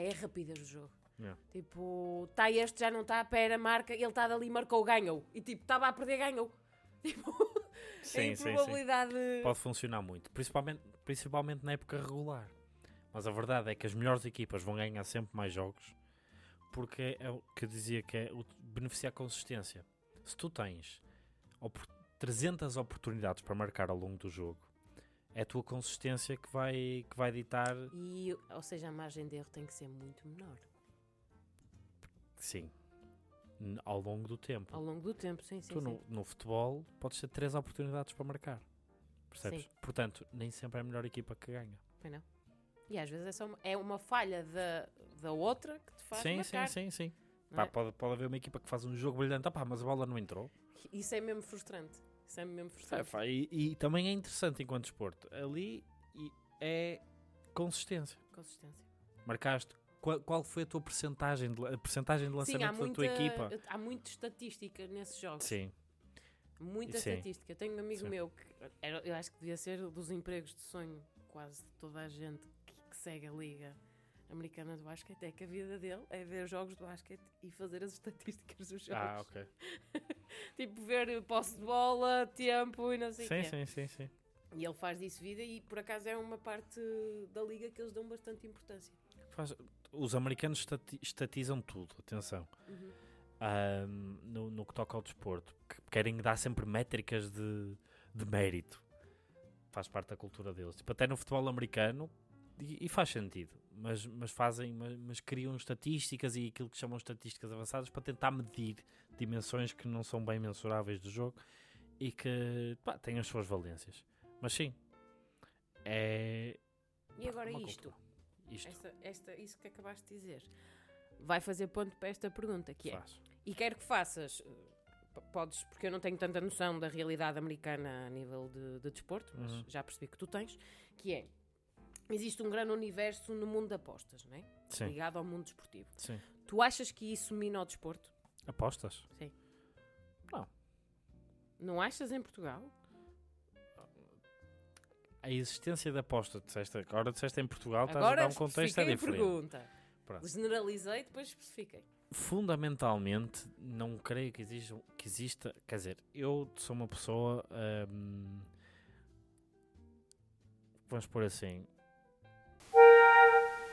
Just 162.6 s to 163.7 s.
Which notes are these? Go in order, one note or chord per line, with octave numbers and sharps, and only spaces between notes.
A#4 G5